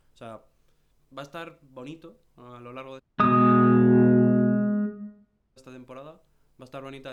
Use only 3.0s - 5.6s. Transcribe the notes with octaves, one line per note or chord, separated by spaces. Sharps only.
B2 G#3 D#6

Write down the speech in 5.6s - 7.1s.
esta temporada, va a estar bonita